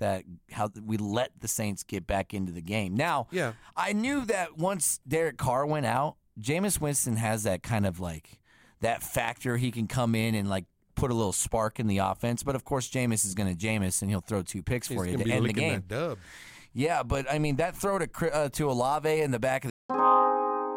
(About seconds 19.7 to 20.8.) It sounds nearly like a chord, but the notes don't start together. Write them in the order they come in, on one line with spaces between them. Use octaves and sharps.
C4 G#4 D#4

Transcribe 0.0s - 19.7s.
that, how we let the Saints get back into the game. Now, Yeah. I knew that once Derek Carr went out, Jameis Winston has that kind of like that factor. He can come in and like put a little spark in the offense. But of course, Jameis is going to Jameis, and he'll throw two picks He's for you to end the game. That dub. Yeah, but I mean that throw to Cri- uh, to Olave in the back of